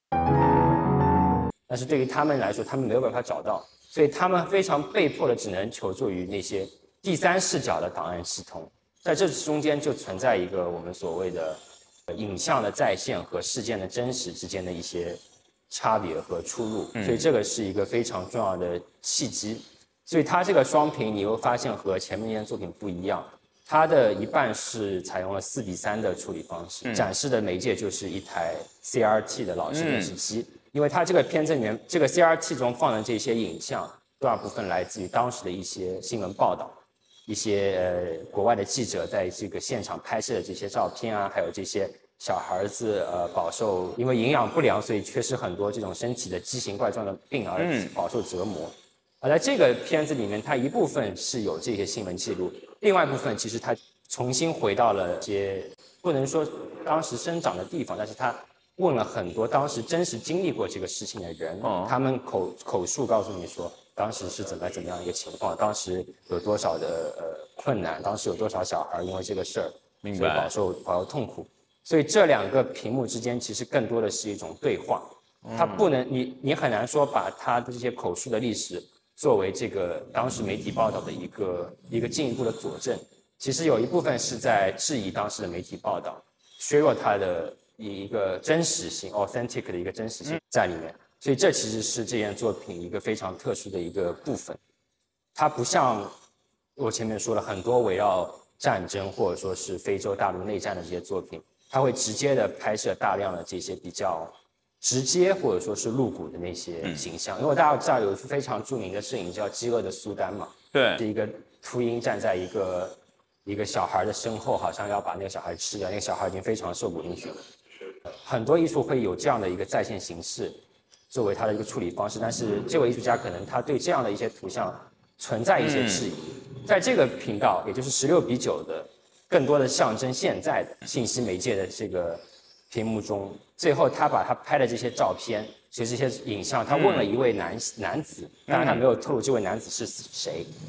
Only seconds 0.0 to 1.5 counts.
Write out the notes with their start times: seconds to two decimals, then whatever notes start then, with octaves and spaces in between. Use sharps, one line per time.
0.12 E2 G5
0.26 C#3 E3 G#5
0.34 A#5
0.41 E2 A5
0.56 C#3 E3
0.70 E2
0.85 C#3 F#3
0.99 E2 A5
1.14 C#3 F#3
1.29 A#2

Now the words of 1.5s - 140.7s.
但是对于他们来说，他们没有办法找到，所以他们非常被迫的只能求助于那些第三视角的档案系统。在这中间就存在一个我们所谓的影像的再现和事件的真实之间的一些差别和出入。所以这个是一个非常重要的契机。所以它这个双屏，你又发现和前面那件作品不一样，它的一半是采用了四比三的处理方式，展示的媒介就是一台 CRT 的老式电视机。因为它这个片子里面，这个 CRT 中放的这些影像，大部分来自于当时的一些新闻报道，一些呃国外的记者在这个现场拍摄的这些照片啊，还有这些小孩子呃饱受因为营养不良，所以缺失很多这种身体的畸形怪状的病而饱受折磨。而在这个片子里面，它一部分是有这些新闻记录，另外一部分其实它重新回到了一些不能说当时生长的地方，但是它。问了很多当时真实经历过这个事情的人，他们口口述告诉你说，当时是怎么怎么样一个情况，当时有多少的呃困难，当时有多少小孩因为这个事儿所以饱受饱受痛苦。所以这两个屏幕之间其实更多的是一种对话，它不能你你很难说把他的这些口述的历史作为这个当时媒体报道的一个一个进一步的佐证。其实有一部分是在质疑当时的媒体报道，削弱他的。以一个真实性 （authentic） 的一个真实性在里面，所以这其实是这件作品一个非常特殊的一个部分。它不像我前面说了很多围绕战争或者说是非洲大陆内战的这些作品，它会直接的拍摄大量的这些比较直接或者说是露骨的那些形象。因为大家知道有一幅非常著名的摄影叫《饥饿的苏丹》嘛，对，是一个秃鹰站在一个一个小孩的身后，好像要把那个小孩吃掉，那个小孩已经非常瘦骨嶙峋了。很多艺术会有这样的一个再现形式，作为它的一个处理方式。但是这位艺术家可能他对这样的一些图像存在一些质疑。在这个频道，也就是十六比九的，更多的象征现在的信息媒介的这个屏幕中，最后他把他拍的这些照片，其实这些影像，他问了一位男男子，当然他没有透露这位男子是谁。